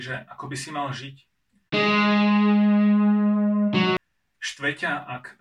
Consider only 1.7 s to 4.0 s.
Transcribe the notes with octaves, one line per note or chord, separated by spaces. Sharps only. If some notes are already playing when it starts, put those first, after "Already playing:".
G#3
F#3